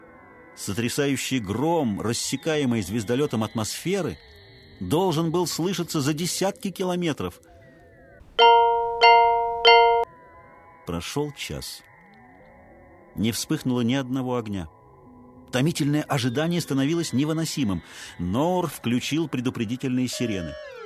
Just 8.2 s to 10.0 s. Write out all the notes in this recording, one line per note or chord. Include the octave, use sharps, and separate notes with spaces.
A#4 F5 A#5
A#4 F5 A#5
A#4 F5 A#5